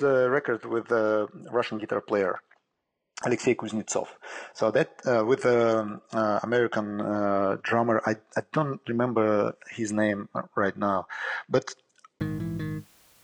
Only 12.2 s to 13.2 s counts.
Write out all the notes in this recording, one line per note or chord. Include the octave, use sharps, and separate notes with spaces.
A#1 G#2 D#3
E3
D#3